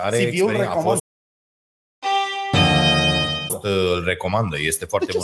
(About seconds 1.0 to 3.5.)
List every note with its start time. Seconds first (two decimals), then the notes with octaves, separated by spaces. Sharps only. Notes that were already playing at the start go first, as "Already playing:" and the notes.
2.03 G4
2.53 D#2 D3 F3 D#5